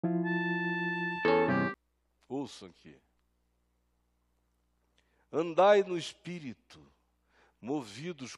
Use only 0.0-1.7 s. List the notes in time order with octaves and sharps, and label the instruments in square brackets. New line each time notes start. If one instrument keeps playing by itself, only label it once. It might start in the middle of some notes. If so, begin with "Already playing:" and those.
[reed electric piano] F3 E4 F4
[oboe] A5
[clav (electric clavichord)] E2 C#4 [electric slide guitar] A4
[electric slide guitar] G2 C3 [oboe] G4